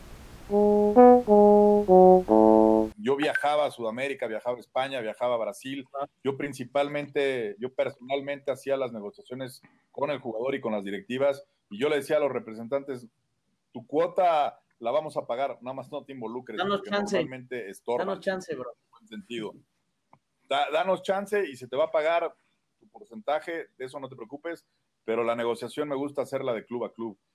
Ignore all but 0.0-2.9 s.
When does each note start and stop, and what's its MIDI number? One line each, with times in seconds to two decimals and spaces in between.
0.51 0.90 56
0.96 1.17 59
1.28 1.79 56
1.88 2.15 54
2.30 2.83 45